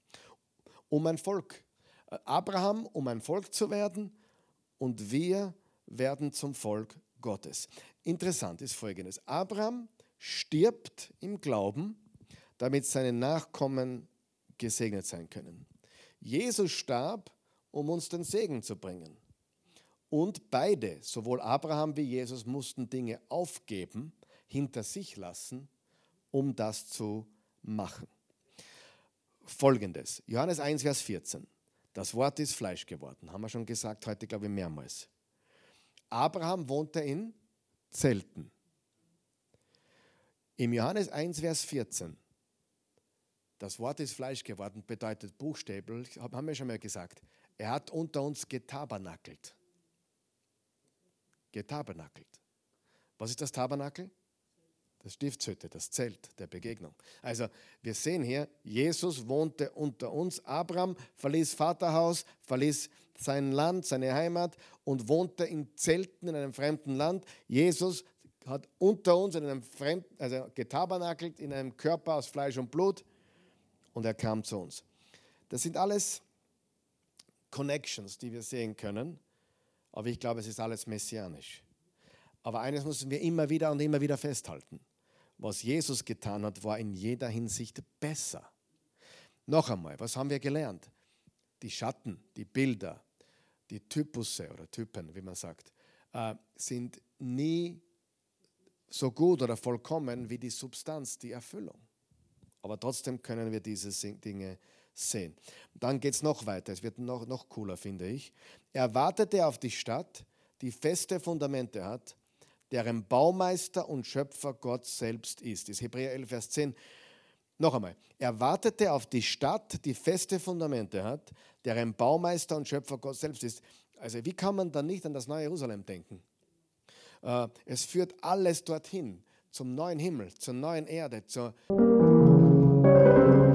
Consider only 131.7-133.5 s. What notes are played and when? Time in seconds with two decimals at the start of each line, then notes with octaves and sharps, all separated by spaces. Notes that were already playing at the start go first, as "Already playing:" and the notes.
Already playing: G3
131.78 A#3
132.00 E3
132.20 C#3
132.42 C#3
132.63 C#3
132.84 G3 C#5
132.95 C5
133.05 G3 B4
133.16 C4 C5
133.26 C#3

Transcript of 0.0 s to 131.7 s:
Um ein Volk, Abraham, um ein Volk zu werden und wir werden zum Volk Gottes. Interessant ist folgendes: Abraham stirbt im Glauben, damit seine Nachkommen gesegnet sein können. Jesus starb, um uns den Segen zu bringen. Und beide, sowohl Abraham wie Jesus, mussten Dinge aufgeben, hinter sich lassen, um das zu machen. Folgendes, Johannes 1, Vers 14. Das Wort ist Fleisch geworden, haben wir schon gesagt, heute glaube ich mehrmals. Abraham wohnte in Zelten. Im Johannes 1, Vers 14, das Wort ist Fleisch geworden, bedeutet buchstäblich, haben wir schon mal gesagt, er hat unter uns getabernakelt getabernakelt. Was ist das Tabernakel? Das Stiftshütte, das Zelt der Begegnung. Also wir sehen hier, Jesus wohnte unter uns. Abraham verließ Vaterhaus, verließ sein Land, seine Heimat und wohnte in Zelten in einem fremden Land. Jesus hat unter uns in einem fremden, also getabernakelt in einem Körper aus Fleisch und Blut und er kam zu uns. Das sind alles Connections, die wir sehen können. Aber ich glaube, es ist alles messianisch. Aber eines müssen wir immer wieder und immer wieder festhalten. Was Jesus getan hat, war in jeder Hinsicht besser. Noch einmal, was haben wir gelernt? Die Schatten, die Bilder, die Typusse oder Typen, wie man sagt, äh, sind nie so gut oder vollkommen wie die Substanz, die Erfüllung. Aber trotzdem können wir diese Dinge sehen. Dann geht es noch weiter, es wird noch, noch cooler, finde ich. Er wartete auf die Stadt, die feste Fundamente hat, deren Baumeister und Schöpfer Gott selbst ist. Das ist Hebräer 11, Vers 10. Noch einmal, er wartete auf die Stadt, die feste Fundamente hat, deren Baumeister und Schöpfer Gott selbst ist. Also wie kann man dann nicht an das neue Jerusalem denken? Äh, es führt alles dorthin, zum neuen Himmel, zur neuen Erde, zur,